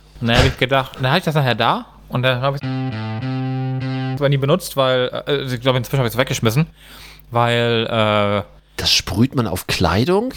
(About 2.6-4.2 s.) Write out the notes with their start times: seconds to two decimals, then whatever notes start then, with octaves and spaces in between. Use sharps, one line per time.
2.63 C3
2.92 A2
3.22 C3
3.81 C3